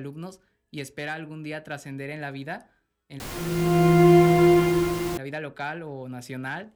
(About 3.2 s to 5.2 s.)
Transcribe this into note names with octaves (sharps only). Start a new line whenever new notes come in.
E3 F4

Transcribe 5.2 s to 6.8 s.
la vida local o nacional,